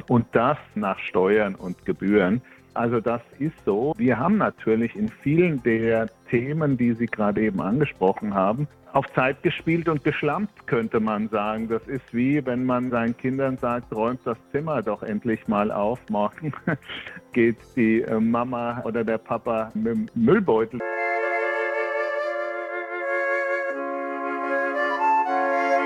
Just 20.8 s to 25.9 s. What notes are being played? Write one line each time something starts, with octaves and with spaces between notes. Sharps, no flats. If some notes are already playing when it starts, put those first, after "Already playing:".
Already playing: F4 A4 C#5
D5
F5
D5
F5
D5
F4 A4 C#5
C#5
C#4 F4 G#4 C#5
D5
C#5
D5
B5
A5
C#4 F4 A4 C#5 F#5
F5
C#5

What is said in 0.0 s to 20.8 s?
und das nach Steuern und Gebühren. Also das ist so. Wir haben natürlich in vielen der Themen, die Sie gerade eben angesprochen haben, auf Zeit gespielt und geschlampt, könnte man sagen. Das ist wie, wenn man seinen Kindern sagt, räumt das Zimmer doch endlich mal auf. Morgen geht die äh, Mama oder der Papa mit dem Müllbeutel